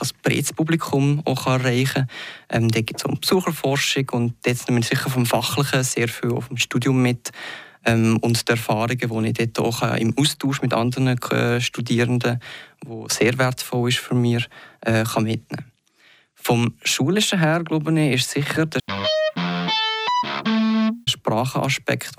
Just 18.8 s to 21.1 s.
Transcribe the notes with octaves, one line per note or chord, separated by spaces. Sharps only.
G2
D#5
F2
A4
B5
C#2
A3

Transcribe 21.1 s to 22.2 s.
Sprachenaspekt,